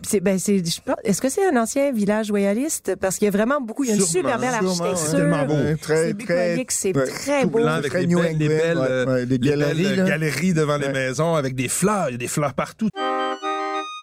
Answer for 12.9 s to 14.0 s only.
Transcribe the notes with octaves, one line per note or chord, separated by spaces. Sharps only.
C4 D#4 G4 G6
G6
F#6
D#4 G4 D#6
C6
D#6